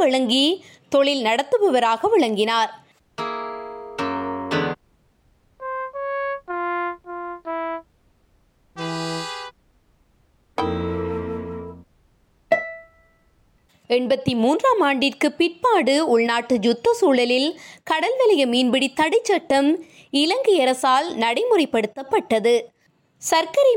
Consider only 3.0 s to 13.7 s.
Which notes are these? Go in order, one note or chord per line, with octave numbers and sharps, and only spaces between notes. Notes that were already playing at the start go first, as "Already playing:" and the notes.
A#3 E4 G#4
F#2 A#3 E5
E2 D3 G#3 B3 G#4 B5
C5
C#5
F4
F4
E4
E3 G4 G#4 B4
F2 D#3 A#3 E4 A4 G5
E5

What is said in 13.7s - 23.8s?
எண்பத்தி மூன்றாம் ஆண்டிற்கு பிற்பாடு உள்நாட்டு யுத்த சூழலில் கடல் நிலைய மீன்பிடி தடை சட்டம் இலங்கை அரசால் நடைமுறைப்படுத்தப்பட்டது. சர்க்கரை